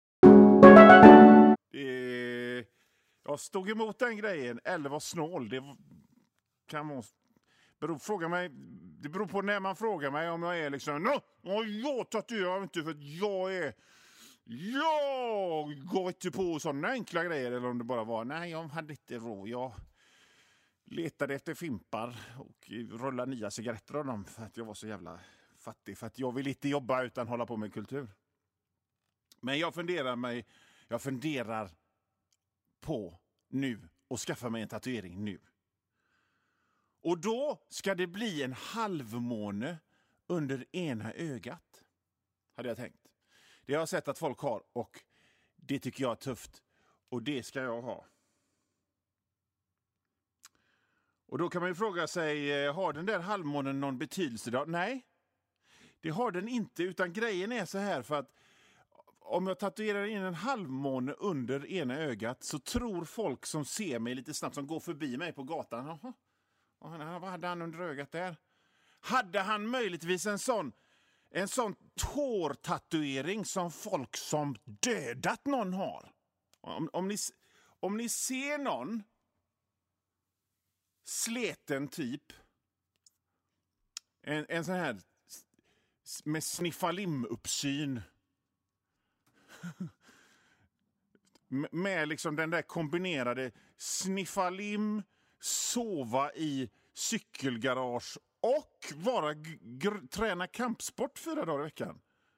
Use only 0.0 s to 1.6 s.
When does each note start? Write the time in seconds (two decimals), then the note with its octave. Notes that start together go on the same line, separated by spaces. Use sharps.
0.23 G#3 C#4 F#4
0.63 G#3 C#4 F#4 C#5
0.76 E5
0.90 F#5
1.03 A3 D4 F#4 A5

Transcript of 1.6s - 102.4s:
Det, jag stod emot den grejen, eller var snål. Det kan man Beror, fråga mig, det beror på när man frågar mig om jag är liksom... No, jag tatuerar inte för att jag är... Jag går inte på såna enkla grejer. Eller om det bara var, nej, jag hade inte råd. Jag letade efter fimpar och rullade nya cigaretter av dem för att jag var så jävla fattig. För att jag vill inte jobba utan hålla på med kultur. Men jag funderar, mig, jag funderar på nu att skaffa mig en tatuering nu. Och då ska det bli en halvmåne under ena ögat. Hade jag tänkt. Det har jag sett att folk har och det tycker jag är tufft. Och det ska jag ha. Och då kan man ju fråga sig, eh, har den där halvmånen någon betydelse? Då? Nej, det har den inte. Utan grejen är så här för att om jag tatuerar in en halvmåne under ena ögat så tror folk som ser mig lite snabbt, som går förbi mig på gatan, Jaha, vad hade han under ögat där? Hade han möjligtvis en sån, en sån tårtatuering som folk som dödat någon har? Om, om, ni, om ni ser någon sleten typ, en, en sån här med sniffalim-uppsyn med liksom den där kombinerade sniffa lim, sova i cykelgarage och vara träna kampsport fyra dagar i veckan.